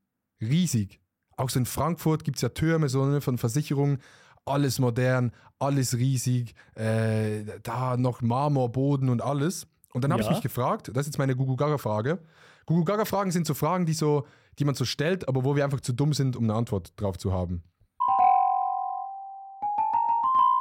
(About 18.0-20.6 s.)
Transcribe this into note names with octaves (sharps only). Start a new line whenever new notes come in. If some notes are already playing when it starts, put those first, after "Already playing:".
Already playing: B5 C6
G5
F#5
G5
G#5
A5
A#5
A#5
C6
C6
B5